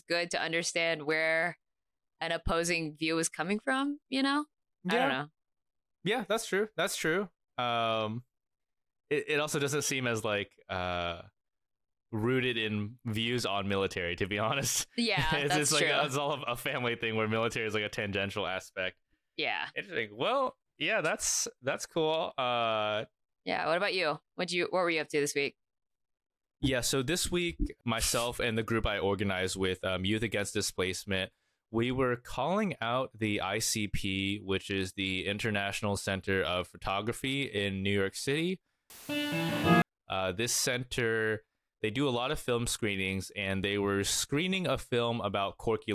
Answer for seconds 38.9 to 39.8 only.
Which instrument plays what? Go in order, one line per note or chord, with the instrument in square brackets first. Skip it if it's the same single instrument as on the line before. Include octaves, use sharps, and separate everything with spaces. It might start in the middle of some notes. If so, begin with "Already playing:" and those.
[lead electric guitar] D4
E3
A2 D4
[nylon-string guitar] E3 F3 G3 [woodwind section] A#3 G#4 [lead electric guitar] E4